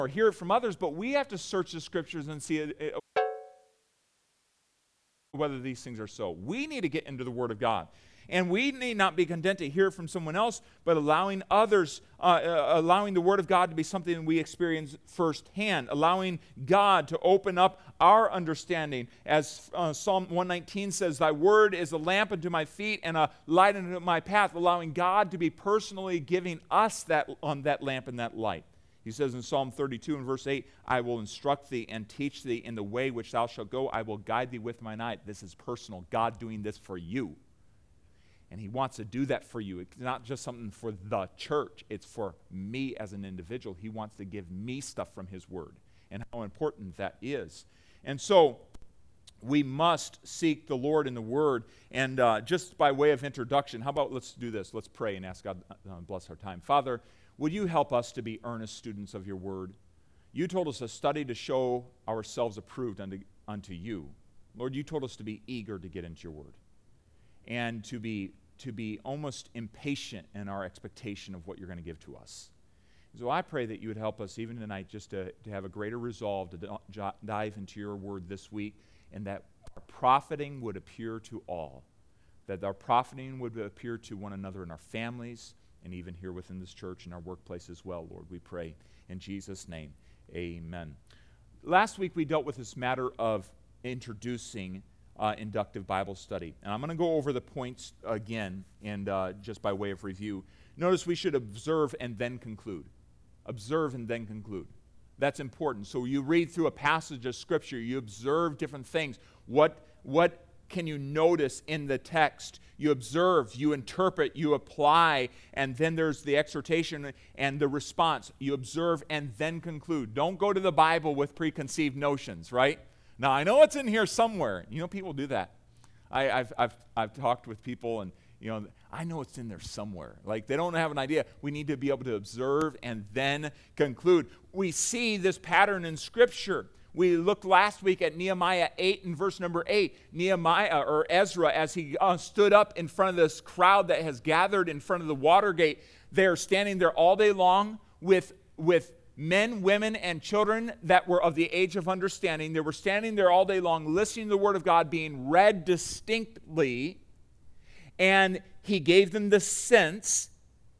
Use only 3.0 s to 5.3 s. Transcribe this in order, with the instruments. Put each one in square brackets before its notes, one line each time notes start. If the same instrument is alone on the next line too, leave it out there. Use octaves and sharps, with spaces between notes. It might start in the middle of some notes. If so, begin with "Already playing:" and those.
[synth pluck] A4 C5 C#5 F#5